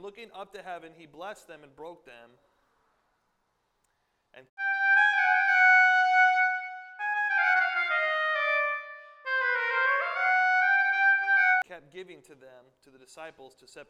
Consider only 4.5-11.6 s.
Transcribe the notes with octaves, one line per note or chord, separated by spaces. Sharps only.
G5
G5
G#5
G5
F#5
G5
F#5
G#5
G#5
G5
F5
F#5
F#5
F5
F5
D#5
D5
C5
B4
A#4
C5
C#5
F5
F#5
G5
G5
G5
G5
F#5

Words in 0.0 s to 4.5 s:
looking up to heaven, he blessed them and broke them and